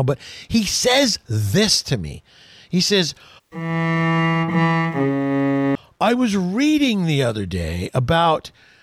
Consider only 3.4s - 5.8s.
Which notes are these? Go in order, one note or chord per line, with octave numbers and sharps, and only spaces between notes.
E3
E3
C#3